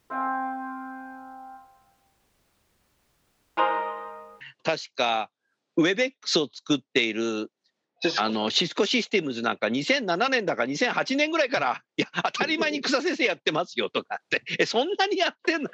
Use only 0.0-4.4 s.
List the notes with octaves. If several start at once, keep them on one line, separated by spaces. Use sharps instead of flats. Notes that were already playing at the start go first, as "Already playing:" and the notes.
C4 F5 G5 G#5
G#3 A#4 C5 D#5